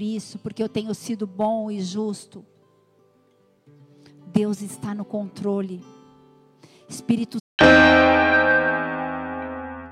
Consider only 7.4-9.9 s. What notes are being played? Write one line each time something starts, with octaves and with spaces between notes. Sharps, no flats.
E2 C4 D#4 C5 G5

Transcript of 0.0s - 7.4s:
isso, porque eu tenho sido bom e justo. Deus está no controle. Espírito